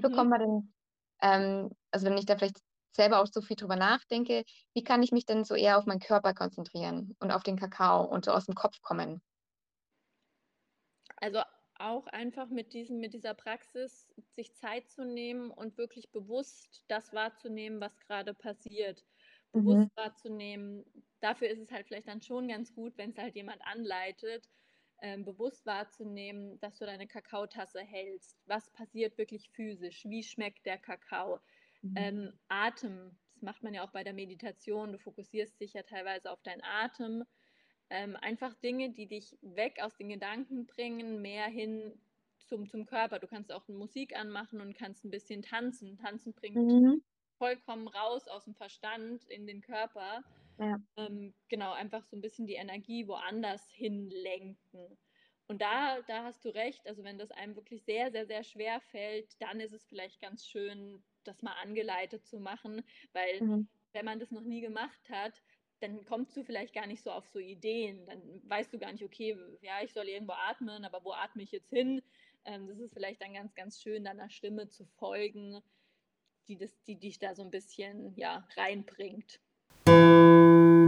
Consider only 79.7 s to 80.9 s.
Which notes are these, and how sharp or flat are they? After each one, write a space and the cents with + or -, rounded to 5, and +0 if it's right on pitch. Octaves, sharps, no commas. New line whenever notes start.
E3 +30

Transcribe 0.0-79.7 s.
bekommt man denn, ähm, also wenn ich da vielleicht selber auch so viel drüber nachdenke, wie kann ich mich denn so eher auf meinen Körper konzentrieren und auf den Kakao und so aus dem Kopf kommen? Also auch einfach mit, diesem, mit dieser Praxis sich Zeit zu nehmen und wirklich bewusst das wahrzunehmen, was gerade passiert. Bewusst mhm. wahrzunehmen. Dafür ist es halt vielleicht dann schon ganz gut, wenn es halt jemand anleitet, ähm, bewusst wahrzunehmen, dass du deine Kakaotasse hältst. Was passiert wirklich physisch? Wie schmeckt der Kakao? Mhm. Ähm, Atem, das macht man ja auch bei der Meditation. Du fokussierst dich ja teilweise auf deinen Atem ähm, einfach Dinge, die dich weg aus den Gedanken bringen, mehr hin zum, zum Körper. Du kannst auch Musik anmachen und kannst ein bisschen tanzen. Tanzen bringt mhm. Vollkommen raus aus dem Verstand in den Körper. Ja. Ähm, genau, einfach so ein bisschen die Energie woanders hinlenken. Und da, da hast du recht, also wenn das einem wirklich sehr, sehr, sehr schwer fällt, dann ist es vielleicht ganz schön, das mal angeleitet zu machen, weil mhm. wenn man das noch nie gemacht hat, dann kommst du vielleicht gar nicht so auf so Ideen. Dann weißt du gar nicht, okay, ja, ich soll irgendwo atmen, aber wo atme ich jetzt hin? Ähm, das ist vielleicht dann ganz, ganz schön, deiner Stimme zu folgen, die, das, die dich da so ein bisschen ja, reinbringt.